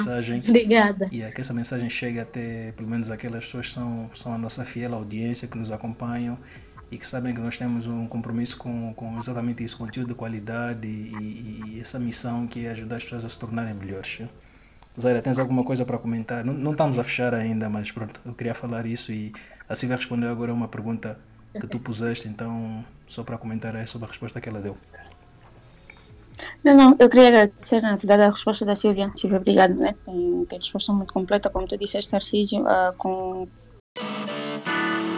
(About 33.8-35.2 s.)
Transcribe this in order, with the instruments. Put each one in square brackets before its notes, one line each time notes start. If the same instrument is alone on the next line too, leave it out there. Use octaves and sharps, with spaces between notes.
[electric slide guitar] G#3 A3 B4
D3 A3 D5
[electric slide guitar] F#3 A3 E4 [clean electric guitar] B3 D4